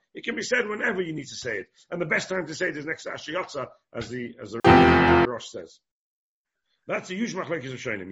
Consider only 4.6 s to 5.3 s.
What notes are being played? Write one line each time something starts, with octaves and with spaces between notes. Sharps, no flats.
F1 E2 C3 F3 G4
F4